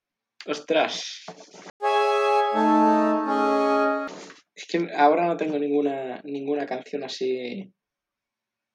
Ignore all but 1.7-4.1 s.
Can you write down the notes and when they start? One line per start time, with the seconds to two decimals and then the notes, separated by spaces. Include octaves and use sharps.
1.82 G#4 C#5 E5 G#5
2.54 A3 D#4 A4
3.26 C#4 G#4 D#5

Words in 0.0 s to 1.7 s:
Ostras.